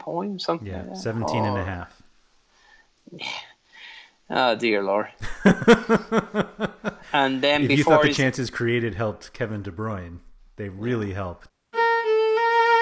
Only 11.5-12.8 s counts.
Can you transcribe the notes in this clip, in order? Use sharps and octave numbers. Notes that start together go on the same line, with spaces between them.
A#4
A4
A#4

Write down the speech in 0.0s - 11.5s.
points, something. Yeah, like that? 17 and a Oh, half. Oh dear lord. and then If you before thought the chances created helped Kevin De Bruyne, they really help